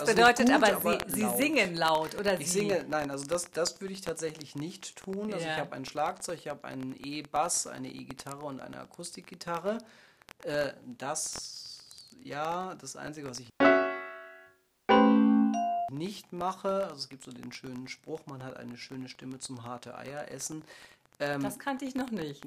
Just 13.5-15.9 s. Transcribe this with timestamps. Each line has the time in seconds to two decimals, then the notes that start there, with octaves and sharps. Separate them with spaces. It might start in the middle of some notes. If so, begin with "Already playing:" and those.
13.60 C#4 F#4 E5
14.89 A3 C#4 G4 B4 C5
15.54 F5